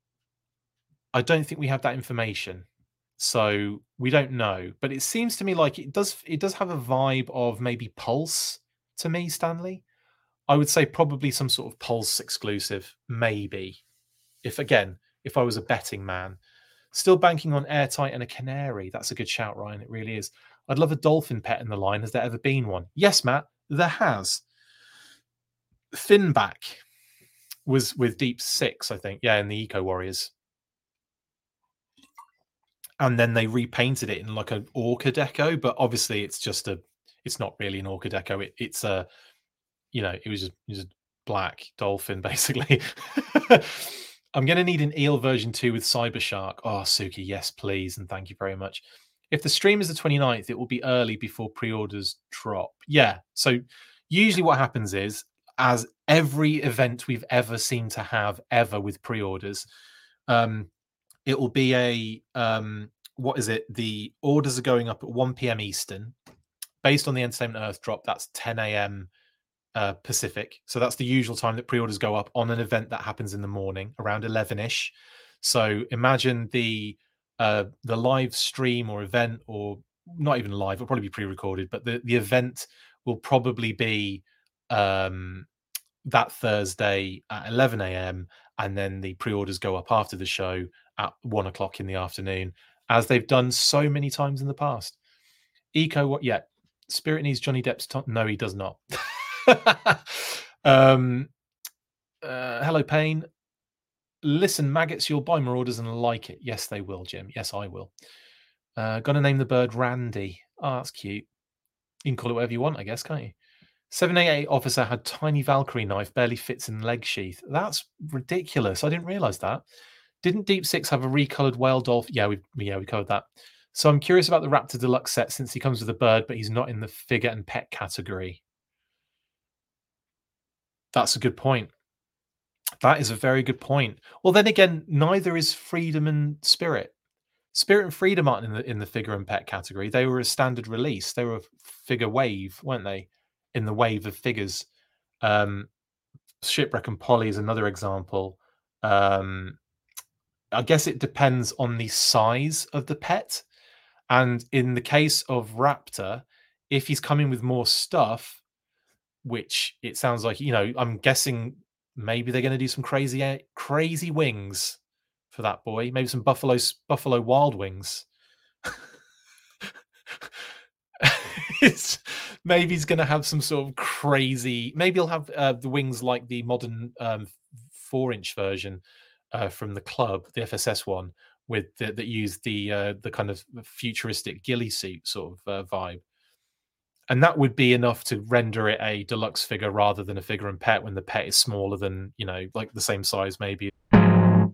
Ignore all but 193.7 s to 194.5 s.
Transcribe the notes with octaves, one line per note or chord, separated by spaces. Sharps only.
G#2 F3 F#3 G#3